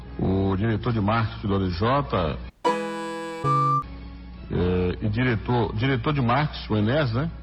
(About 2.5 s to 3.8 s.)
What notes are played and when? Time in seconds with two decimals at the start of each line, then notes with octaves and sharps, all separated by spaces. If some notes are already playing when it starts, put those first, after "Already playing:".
2.65 E3 G#3 B4 B5
3.44 C#3 E3 D6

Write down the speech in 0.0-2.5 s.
o diretor de marketing do ADJ